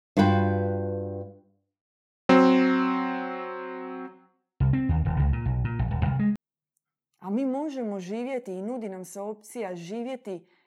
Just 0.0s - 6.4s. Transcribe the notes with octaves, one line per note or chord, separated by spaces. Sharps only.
G2 F4 F#4 B4 G5
F#3 C4
C2
C4
D#2
D#1
C#2
A#2
B1
A#2
A#1
D#1
C2
G#3